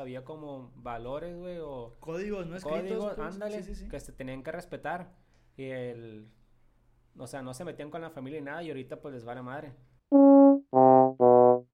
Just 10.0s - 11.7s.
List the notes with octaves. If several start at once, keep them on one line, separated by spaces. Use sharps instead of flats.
C#4
C3
B2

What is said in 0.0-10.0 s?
había como valores, güey, o... Códigos no escritos. Códigos, pues. ándale, Sí, sí, sí. que se tenían que respetar. Y el... O sea, no se metían con la familia y nada, y ahorita pues les vale madre.